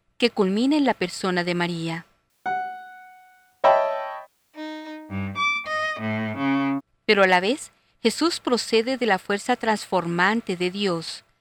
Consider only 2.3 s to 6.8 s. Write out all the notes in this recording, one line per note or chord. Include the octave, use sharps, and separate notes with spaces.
F#5
C#5 D#5 E5 G5 A5 B5
D#4
G2
D6
D#5
A2
C#3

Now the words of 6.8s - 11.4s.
Pero a la vez, Jesús procede de la fuerza transformante de Dios,